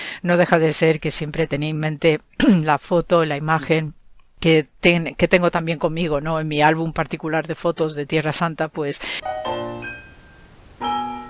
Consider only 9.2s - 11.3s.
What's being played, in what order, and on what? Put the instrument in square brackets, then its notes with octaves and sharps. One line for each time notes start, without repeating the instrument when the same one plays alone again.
[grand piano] D#5 F#5
A#2 D4 C5 A5 G7
G6 D#7
B2 A#4 G#5 E6 G7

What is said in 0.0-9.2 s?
no deja de ser que siempre tenía en mente la foto, la imagen que, tengo también conmigo, ¿no? En mi álbum particular de fotos de Tierra Santa, pues